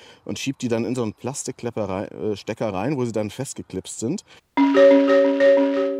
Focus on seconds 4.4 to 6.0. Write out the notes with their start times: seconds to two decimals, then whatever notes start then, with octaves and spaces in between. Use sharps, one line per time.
4.57 C#4
4.74 G4 C#5
4.91 C#4
5.08 G4 C#5
5.25 C#4
5.40 C#5
5.45 G4
5.57 C#4
5.74 G4 C#5